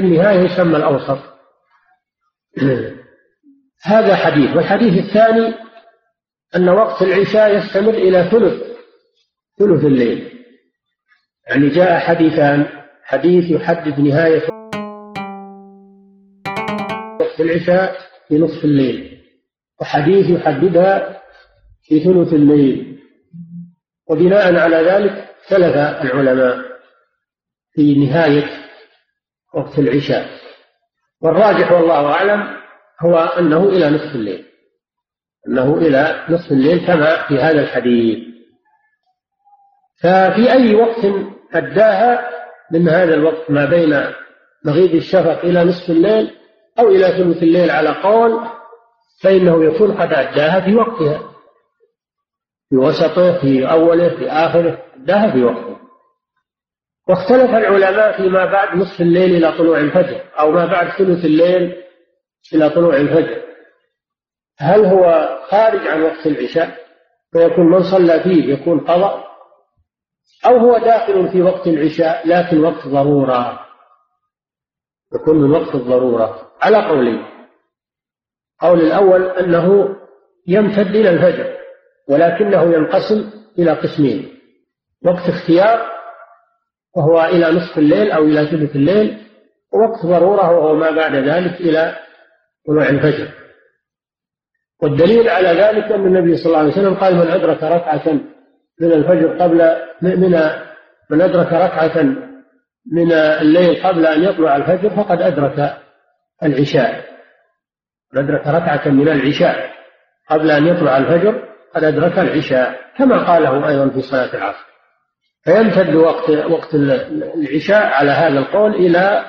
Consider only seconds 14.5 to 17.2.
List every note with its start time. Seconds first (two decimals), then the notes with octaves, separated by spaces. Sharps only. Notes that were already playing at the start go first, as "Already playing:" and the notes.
Already playing: A3
14.73 G#3
15.16 G3
16.45 G3
16.56 A3
16.68 G#3
16.78 G3
16.89 A3